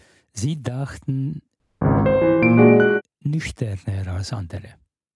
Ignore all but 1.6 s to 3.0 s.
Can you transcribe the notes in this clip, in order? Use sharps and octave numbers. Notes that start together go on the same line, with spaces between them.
G#1 C#2
C5
E3
A#2 D7
G#3 D4 F#4
F#6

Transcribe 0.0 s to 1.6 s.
Sie dachten